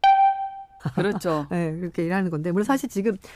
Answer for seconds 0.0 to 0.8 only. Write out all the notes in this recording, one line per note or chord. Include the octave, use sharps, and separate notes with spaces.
G5